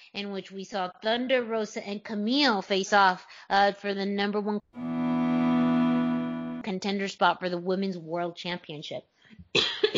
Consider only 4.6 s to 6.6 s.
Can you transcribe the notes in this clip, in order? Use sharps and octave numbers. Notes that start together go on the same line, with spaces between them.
E3 B3 D4